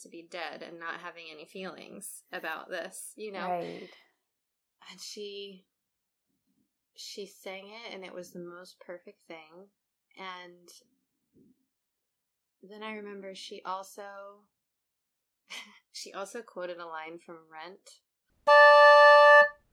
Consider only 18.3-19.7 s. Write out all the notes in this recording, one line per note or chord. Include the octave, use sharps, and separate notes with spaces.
D5 A5